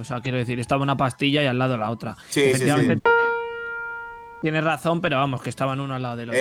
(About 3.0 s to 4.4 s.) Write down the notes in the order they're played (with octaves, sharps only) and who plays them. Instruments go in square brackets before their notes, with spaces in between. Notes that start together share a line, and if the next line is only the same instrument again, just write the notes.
[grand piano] A#4